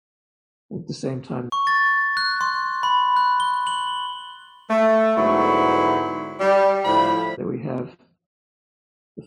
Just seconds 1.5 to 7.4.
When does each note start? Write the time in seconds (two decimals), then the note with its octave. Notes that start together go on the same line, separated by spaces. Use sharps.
1.52 C#6
1.67 A6
2.17 F#6
2.41 C6
2.83 B5
3.16 F#6
3.40 G7
3.67 F#7
4.70 A3
5.17 G#2 D3 F#3 B3 E4 B5
6.40 G3
6.85 A2 D3 F3 E4 B5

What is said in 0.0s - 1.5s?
at the same time